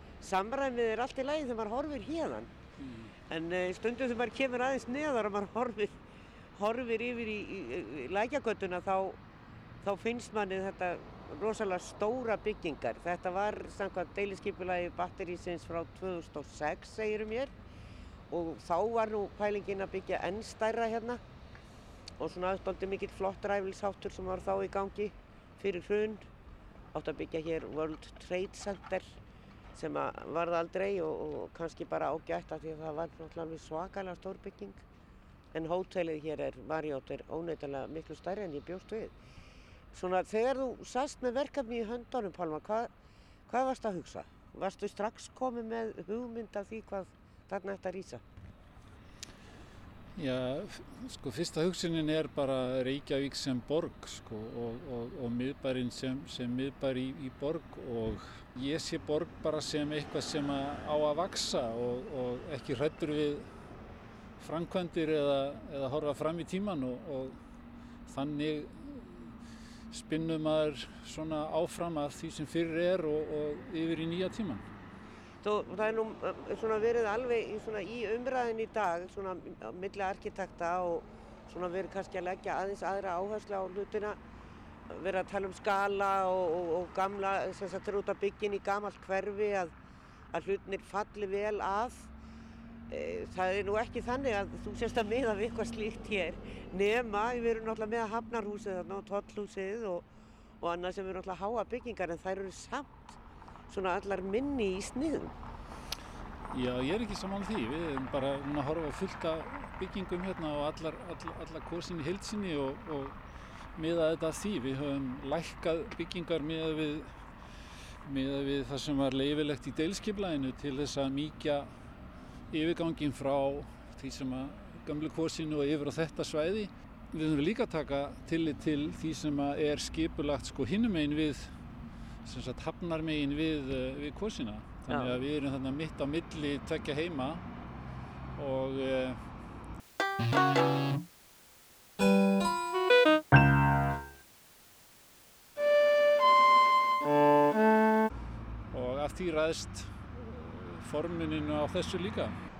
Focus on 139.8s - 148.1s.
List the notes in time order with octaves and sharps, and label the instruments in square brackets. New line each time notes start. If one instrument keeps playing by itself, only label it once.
[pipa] G4
[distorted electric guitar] A#2
[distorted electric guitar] C#3 [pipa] A#3 E4 F#4
[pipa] B2 E3 G3
[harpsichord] G3 B4 G#5
F4 B5
[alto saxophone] F#4
B4
D#4
[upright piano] C#2 G6 E7
[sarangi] D5
C6
D3
A3